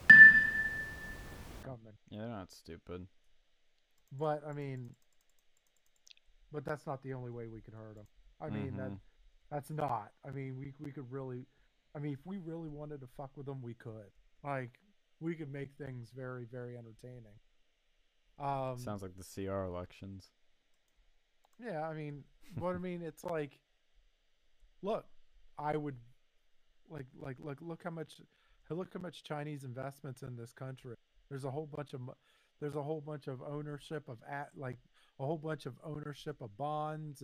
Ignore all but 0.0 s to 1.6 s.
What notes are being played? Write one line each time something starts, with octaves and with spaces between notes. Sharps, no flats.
A6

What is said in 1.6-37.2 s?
coming. Yeah, they're not stupid. But I mean, but that's not the only way we could hurt them. I mean that Mhm. that's not. I mean we we could really. I mean if we really wanted to fuck with them, we could. Like we could make things very very entertaining. Um, Sounds like the CR elections. Yeah, I mean, but I mean, it's like, look, I would, like, like, look, look how much, look how much Chinese investments in this country. There's a whole bunch of, there's a whole bunch of ownership of at, like, a whole bunch of ownership of bonds,